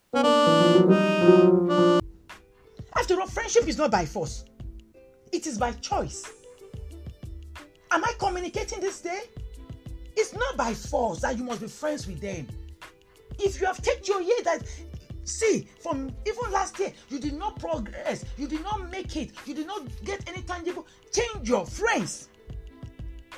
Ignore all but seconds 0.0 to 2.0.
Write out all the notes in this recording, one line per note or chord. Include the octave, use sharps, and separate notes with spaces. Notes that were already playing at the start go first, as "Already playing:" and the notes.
B3 C#4
A#3 D4
E3
F3
F#3
G3 D#4
F3
F#3
F3
D4
F3